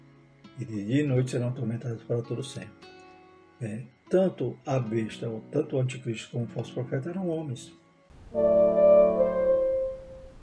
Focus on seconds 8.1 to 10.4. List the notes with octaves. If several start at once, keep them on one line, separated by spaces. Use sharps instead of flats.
A2 F#3 A3 D5
D5
C5